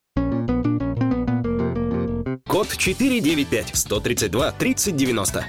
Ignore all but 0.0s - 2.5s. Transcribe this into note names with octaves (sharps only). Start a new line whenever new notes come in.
A#1 C#4
A#2
A#1 B3
A#2 D4
A#1 C#4
A#2 C4
A#1 B3
A#2 B3
F1 A#3
F2 C3
F1 A#3
F2 C3
F1
C3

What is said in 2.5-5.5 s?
Код 495. 132 30 90.